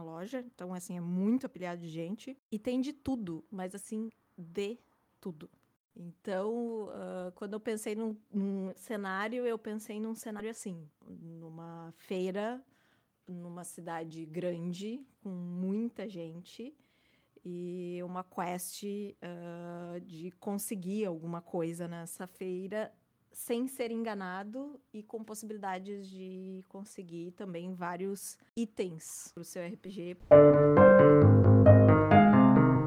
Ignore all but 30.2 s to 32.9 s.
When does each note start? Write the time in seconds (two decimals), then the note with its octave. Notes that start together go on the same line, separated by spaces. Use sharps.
30.31 D3 D5
30.54 D3
30.77 G3 C5
30.99 D3
31.22 G#1
31.44 G#1
31.66 G#1 D#5
31.89 D#3
32.11 G#3 F5
32.33 C3
32.56 D#3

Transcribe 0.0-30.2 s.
loja, então assim é muito apilhado de gente. E tem de tudo, mas assim, de tudo. Então, uh, quando eu pensei num, num, cenário, eu pensei num cenário assim, numa feira numa cidade grande, com muita gente, e uma quest uh, de conseguir alguma coisa nessa feira sem ser enganado e com possibilidades de conseguir também vários itens para o seu RPG,